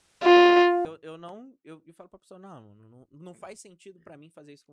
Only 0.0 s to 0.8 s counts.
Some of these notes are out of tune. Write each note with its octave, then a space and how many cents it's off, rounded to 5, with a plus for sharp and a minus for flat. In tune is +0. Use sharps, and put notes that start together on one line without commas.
F4 +10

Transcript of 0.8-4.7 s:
Eu, eu não. Eu, eu falo pra pessoa, não, não, não, faz sentido pra mim fazer isso com